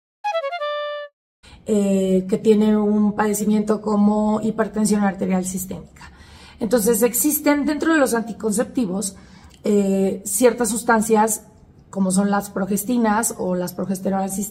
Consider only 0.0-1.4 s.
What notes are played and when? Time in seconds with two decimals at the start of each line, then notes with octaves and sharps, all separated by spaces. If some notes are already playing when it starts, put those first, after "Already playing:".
0.24 G#5
0.33 E5
0.42 C#5
0.51 F5
0.59 D5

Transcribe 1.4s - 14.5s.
eh, que tiene un padecimiento como hipertensión arterial sistémica. Entonces existen dentro de los anticonceptivos eh, ciertas sustancias como son las progestinas o las progesteronas